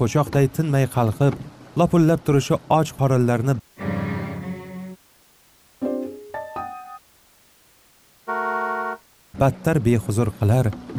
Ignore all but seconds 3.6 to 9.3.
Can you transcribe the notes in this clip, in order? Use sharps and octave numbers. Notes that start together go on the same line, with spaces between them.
F2 G#2 C#3 G3
F#3
C4 D4 F4 G4 C5 D5
G#4
D5 D#5 A5 A6
F#5 G5 D#6
A3 F#4 A#4